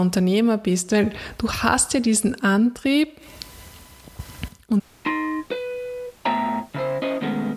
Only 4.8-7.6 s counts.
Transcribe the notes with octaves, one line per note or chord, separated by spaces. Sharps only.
D#4 C6
B4
A2 B3 C#5 E5 G5 A#5
C#3 E4 C5
C#4 E4 C5 D#5
D#2 B2 G#3 A3 B3 C#4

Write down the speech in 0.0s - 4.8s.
Unternehmer bist, weil du hast ja diesen Antrieb und